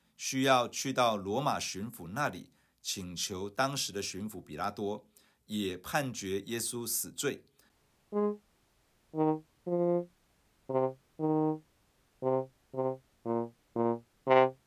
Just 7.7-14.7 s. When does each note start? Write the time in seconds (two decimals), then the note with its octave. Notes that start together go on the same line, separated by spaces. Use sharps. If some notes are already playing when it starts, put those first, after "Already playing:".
8.13 G#3
9.15 D#3
9.67 F3
10.69 C3
11.20 D#3
12.23 C3
12.74 C3
13.26 A#2
13.76 A#2
14.27 C3